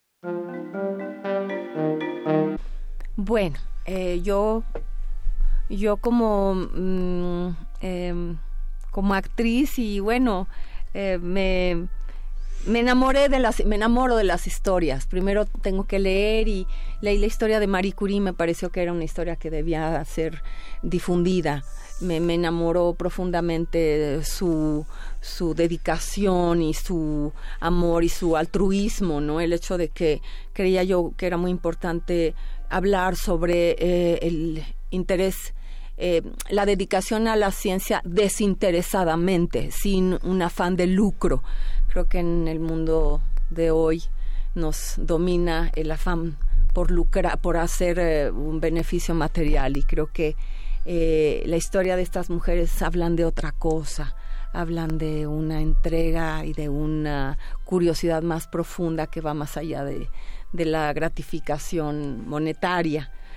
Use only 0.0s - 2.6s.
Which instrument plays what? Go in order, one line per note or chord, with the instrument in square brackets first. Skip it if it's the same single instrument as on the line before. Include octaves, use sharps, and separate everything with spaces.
[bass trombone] F3 [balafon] G#3
[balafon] B3
D#4
[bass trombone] G3 [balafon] G#3
[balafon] B3 D#4
[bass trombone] G3 [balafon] B3
[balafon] D4 F4 C5
[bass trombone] D#3 [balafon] B3
[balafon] D4 F4 C5
[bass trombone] D#3 [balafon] G3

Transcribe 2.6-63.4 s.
Bueno, eh, yo, yo como, mm, em, como actriz y bueno, eh, me, me enamoré de las, me enamoro de las historias. Primero tengo que leer y leí la historia de Marie Curie, me pareció que era una historia que debía ser difundida. Me, me enamoró profundamente su, su dedicación y su amor y su altruismo, ¿no? El hecho de que creía yo que era muy importante hablar sobre eh, el interés eh, la dedicación a la ciencia desinteresadamente, sin un afán de lucro. Creo que en el mundo de hoy nos domina el afán por lucrar, por hacer eh, un beneficio material y creo que eh, la historia de estas mujeres hablan de otra cosa, hablan de una entrega y de una curiosidad más profunda que va más allá de, de la gratificación monetaria.